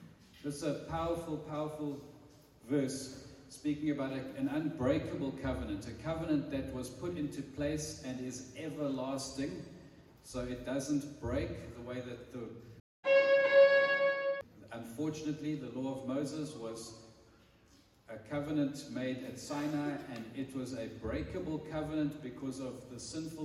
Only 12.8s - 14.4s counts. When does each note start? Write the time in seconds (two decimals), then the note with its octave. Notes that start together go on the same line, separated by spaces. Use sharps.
13.05 C#5
13.43 C#5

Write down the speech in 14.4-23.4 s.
Unfortunately, the law of Moses was a covenant made at Sinai, and it was a breakable covenant because of the sinful